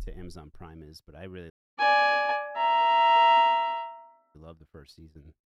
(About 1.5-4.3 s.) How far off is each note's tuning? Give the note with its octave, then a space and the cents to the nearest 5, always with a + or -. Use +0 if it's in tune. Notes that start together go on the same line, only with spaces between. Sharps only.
D5 +0 G#5 +10
E5 +15 A#5 +0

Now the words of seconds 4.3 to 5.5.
love the first season.